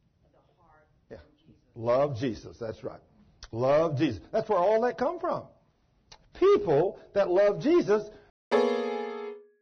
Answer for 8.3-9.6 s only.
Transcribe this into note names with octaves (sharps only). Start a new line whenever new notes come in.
A#3 B3 G#4 A4 C#5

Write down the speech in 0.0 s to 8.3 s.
of the heart Yeah. Love Jesus. That's right. Love Jesus. That's where all that come from. People that love Jesus,